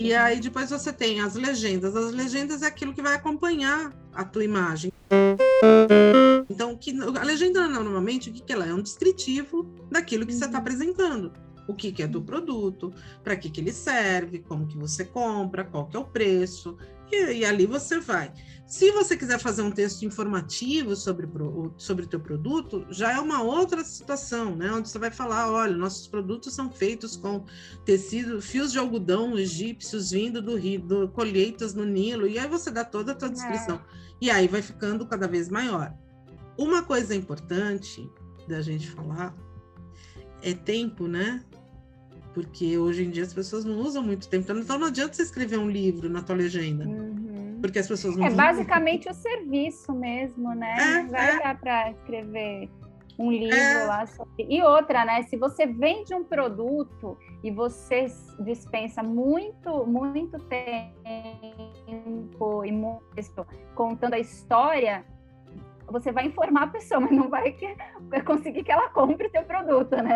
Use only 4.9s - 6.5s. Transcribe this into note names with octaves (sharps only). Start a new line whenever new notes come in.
G3
C5
A3
G#3
C4